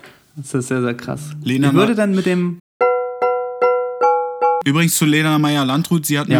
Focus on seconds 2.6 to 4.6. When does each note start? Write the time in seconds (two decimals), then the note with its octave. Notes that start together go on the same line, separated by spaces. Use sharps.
2.81 B4 F#5 B5
3.22 B4 F#5 B5
3.62 B4 F#5 B5
4.01 B4 G#5 C#6
4.42 B4 G#5 C#6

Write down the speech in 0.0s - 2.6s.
Das ist sehr, sehr krass. Lena ich würde dann mit dem.